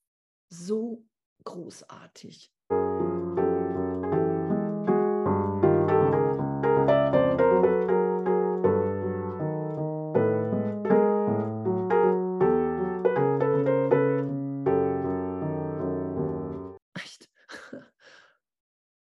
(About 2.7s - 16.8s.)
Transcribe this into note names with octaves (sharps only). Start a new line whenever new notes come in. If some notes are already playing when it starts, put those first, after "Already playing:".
Already playing: F#2 G#4 A#4
F3
F#2 G4 A4
F#2
G#4
E3 G4 A4
G#3
G#3 F#4 G#4
G2
D#3 F4 G4
G4 A4
C#2
G#4 A#4
C#2
G#4 A#4
C#2
D5 E5
F2 C5 D5
A#4 C5
F#3
A4 B4
F#3 G#4 A#4
F#3 G#4 A#4
G2 A4 B4
F#3
D#3
D#3
A2 A4 B4
G#3
A4
G#3 G#4 A#4
A2
F#3
G#4 A#4
F#3
E2 G4 A4
F#3
B4
C#3 G#4 A#4
A4 B4
C#3
A#4 C5
C#3 A4 B4
C#3
F#2 G4 A4
F#2
D#3
F#2
D#2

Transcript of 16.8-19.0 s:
Echt.